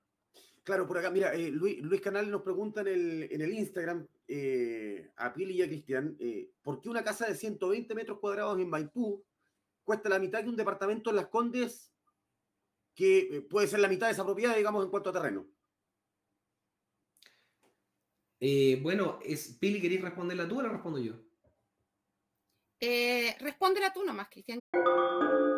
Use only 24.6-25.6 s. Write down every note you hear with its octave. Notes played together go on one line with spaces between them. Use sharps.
F4 C5 G5
D#6
D6
D#6
D4 A4 C5 D#6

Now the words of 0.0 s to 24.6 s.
Claro, por acá, mira, eh, Luis, Luis, Canal nos pregunta en el, en el Instagram eh, a Pili y a Cristian, eh, ¿por qué una casa de 120 metros cuadrados en Maipú cuesta la mitad que un departamento en Las Condes que puede ser la mitad de esa propiedad, digamos, en cuanto a terreno? bueno, es, Pili, ¿queréis responderla tú o la respondo yo? respóndela tú nomás, Cristian.